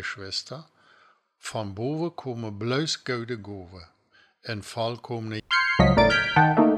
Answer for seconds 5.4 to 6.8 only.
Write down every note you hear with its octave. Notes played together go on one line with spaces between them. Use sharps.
C6 F6 G6 G#6 C7 C#7
C#2 F3 F#3 D#5 B6
G1 A2 A#4 D5 A6 D7
F6 G6 G#6 B6 D7
D#3 F#5 G5 A5
A3 A#3 D#4